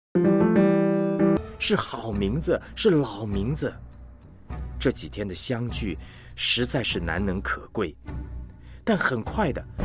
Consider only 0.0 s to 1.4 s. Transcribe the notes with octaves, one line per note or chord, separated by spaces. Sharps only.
F3
E3 G3
F3 A3
E3 G3
E3 G3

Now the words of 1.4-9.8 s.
是好名字，是老名字。这几天的相聚实在是难能可贵，但很快的，